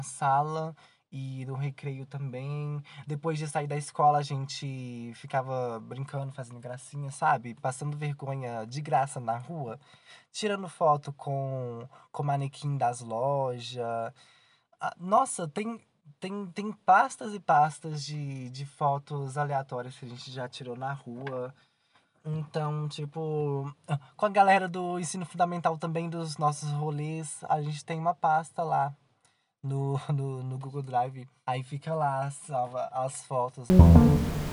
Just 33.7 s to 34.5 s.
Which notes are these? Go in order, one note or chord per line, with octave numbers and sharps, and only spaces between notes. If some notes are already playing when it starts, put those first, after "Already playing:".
Already playing: F#3
E2
D3 A#3